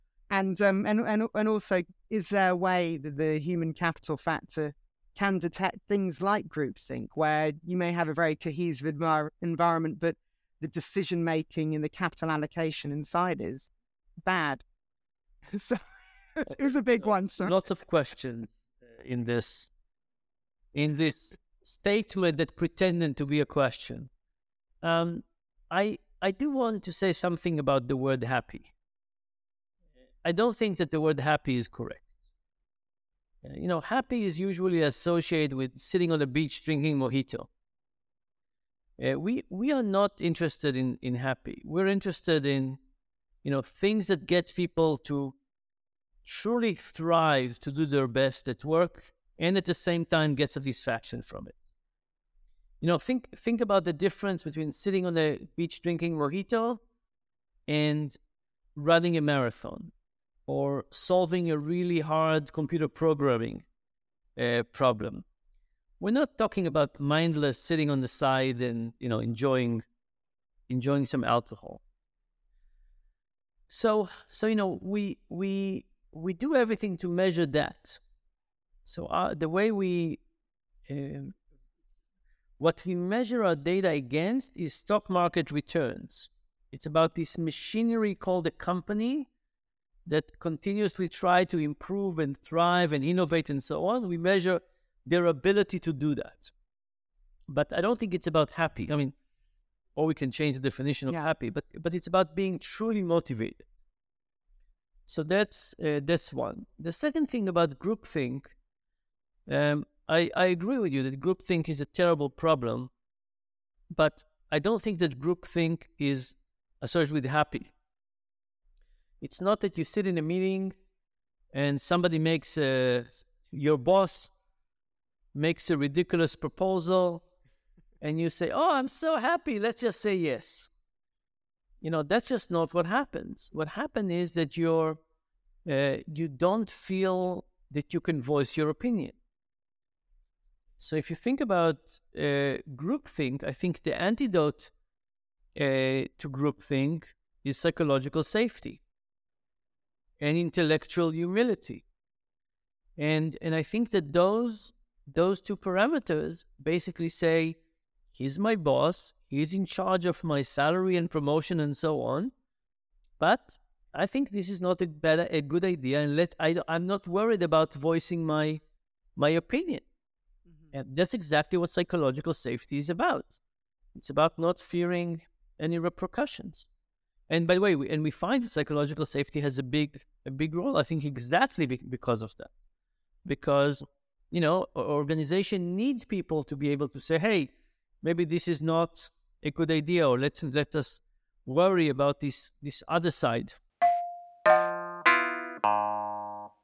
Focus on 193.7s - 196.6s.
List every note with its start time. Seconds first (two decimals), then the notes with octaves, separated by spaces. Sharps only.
193.82 F5
194.46 F3 D#5 F#5
195.06 B3 E4 F4 C6
195.64 G#2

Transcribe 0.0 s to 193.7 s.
And um, and and and also, is there a way that the human capital factor can detect things like groupthink, where you may have a very cohesive envir- environment, but the decision making and the capital allocation inside is bad. so it was a big one. So lots of questions uh, in this in this statement that pretended to be a question. Um, I I do want to say something about the word happy. I don't think that the word happy is correct. Uh, you know, happy is usually associated with sitting on the beach drinking mojito. Uh, we we are not interested in in happy. We're interested in, you know, things that get people to truly thrive, to do their best at work, and at the same time get satisfaction from it. You know, think think about the difference between sitting on the beach drinking mojito and running a marathon or solving a really hard computer programming uh, problem. We're not talking about mindless sitting on the side and you know enjoying enjoying some alcohol. So so you know we we we do everything to measure that. So uh, the way we um, what we measure our data against is stock market returns. It's about this machinery called a company that continuously try to improve and thrive and innovate and so on. We measure their ability to do that. But I don't think it's about happy. I mean, or we can change the definition of yeah. happy, but but it's about being truly motivated. So that's uh, that's one. The second thing about groupthink, um, I, I agree with you that groupthink is a terrible problem, but I don't think that groupthink is associated with happy. It's not that you sit in a meeting and somebody makes a, your boss makes a ridiculous proposal and you say, Oh, I'm so happy, let's just say yes. You know, that's just not what happens. What happens is that you're, uh, you don't feel that you can voice your opinion. So if you think about uh, groupthink, I think the antidote uh, to groupthink is psychological safety and intellectual humility. And and I think that those those two parameters basically say He's my boss. He's in charge of my salary and promotion and so on. But I think this is not a better, a good idea. And let I, I'm not worried about voicing my my opinion. Mm-hmm. And that's exactly what psychological safety is about. It's about not fearing any repercussions. And by the way, we, and we find that psychological safety has a big a big role. I think exactly because of that, because you know, organization needs people to be able to say, "Hey, maybe this is not a good idea," or let let us worry about this this other side